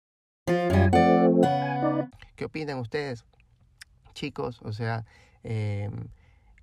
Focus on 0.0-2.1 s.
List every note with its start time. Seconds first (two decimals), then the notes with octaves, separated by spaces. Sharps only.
0.47 F3 F4
0.70 F#2 G3 F4 G#5
0.93 F3 A3 C4 D5 F#5
1.43 C#3 B3 F#5
1.62 G#5
1.82 D#4 D5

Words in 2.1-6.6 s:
¿qué opinan ustedes, chicos? O sea, em,